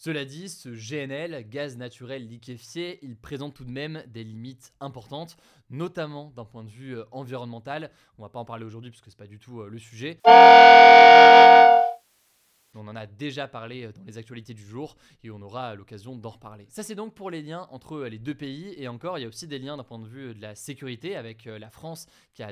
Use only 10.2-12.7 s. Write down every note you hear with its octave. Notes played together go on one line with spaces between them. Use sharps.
A#4 F5 F#5